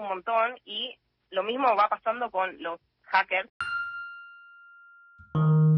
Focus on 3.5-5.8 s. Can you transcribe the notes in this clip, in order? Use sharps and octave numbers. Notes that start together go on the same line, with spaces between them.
F6
D#3